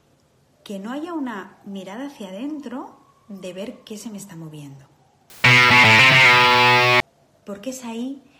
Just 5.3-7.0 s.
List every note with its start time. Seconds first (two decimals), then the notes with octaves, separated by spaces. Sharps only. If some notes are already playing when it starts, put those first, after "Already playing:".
5.45 B2
5.71 B2
5.85 A2
5.99 C3
6.12 C3
6.25 B2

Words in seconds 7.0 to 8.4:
Porque es ahí